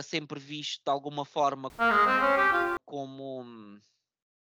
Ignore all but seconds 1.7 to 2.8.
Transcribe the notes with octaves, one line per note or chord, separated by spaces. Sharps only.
A#3
G#3
C4
C#4
G4
F4